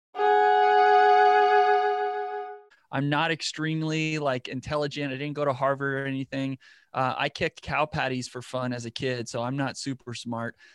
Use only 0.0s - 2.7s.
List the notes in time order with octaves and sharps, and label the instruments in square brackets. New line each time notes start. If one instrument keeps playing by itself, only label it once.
[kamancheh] G#4 F#5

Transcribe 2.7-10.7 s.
I'm not extremely like intelligent. I didn't go to Harvard or anything. Uh, I kicked cow patties for fun as a kid, so I'm not super smart.